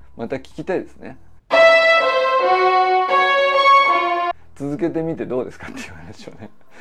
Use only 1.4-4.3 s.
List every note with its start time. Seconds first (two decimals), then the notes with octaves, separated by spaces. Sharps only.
1.52 E5
2.03 C5
2.43 F#4
3.09 C#5
3.56 C#6
3.89 F4